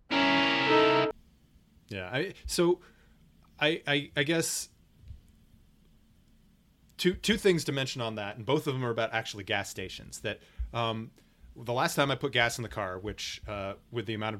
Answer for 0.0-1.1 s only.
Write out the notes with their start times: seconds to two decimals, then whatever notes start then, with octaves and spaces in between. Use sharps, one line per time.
0.12 C#4 E4 A#4
0.66 D#4 A4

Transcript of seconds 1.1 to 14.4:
Yeah. I, so, I, I I guess two two things to mention on that, and both of them are about actually gas stations. That um, the last time I put gas in the car, which uh, with the amount of